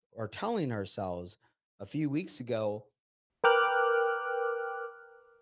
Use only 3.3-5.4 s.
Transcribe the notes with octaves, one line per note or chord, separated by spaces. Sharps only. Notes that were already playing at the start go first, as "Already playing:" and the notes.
A#4 B4 G5 D6 F6 F#6